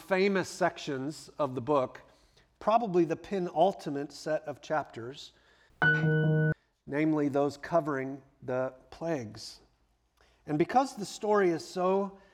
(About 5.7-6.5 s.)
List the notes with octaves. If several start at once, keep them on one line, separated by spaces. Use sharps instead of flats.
D#3 F#6
D#3
D#3